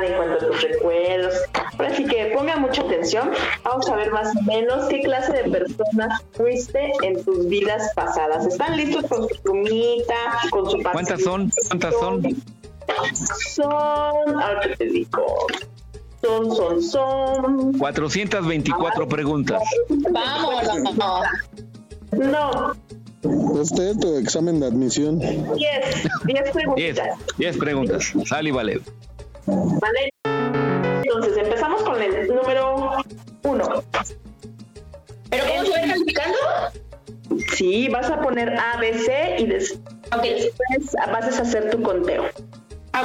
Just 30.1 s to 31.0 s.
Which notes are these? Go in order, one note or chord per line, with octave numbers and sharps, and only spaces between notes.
C#3 A4
B3
C#3 A4
F#3
C#3 B4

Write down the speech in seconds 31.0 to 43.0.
entonces empezamos con el número 1. ¿Pero cómo se va calificando? Sí, vas a poner A, B, C y des- después vas a hacer tu conteo. Ah,